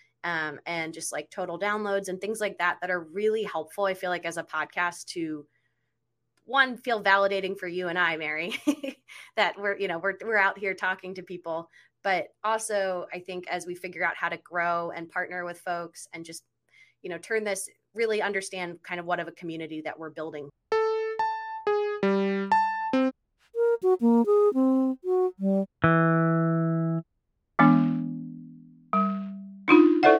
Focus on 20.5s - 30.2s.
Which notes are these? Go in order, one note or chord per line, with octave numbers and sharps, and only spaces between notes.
A4
A5
G#4
G3
A5
C4
A#4
F#4
A#3
G#4
C4
F#4
G3
E3
E3 G#3 B3 D4
G3
D4 D#4 F4 B5
E4 A4 C5 D5 E5 F#5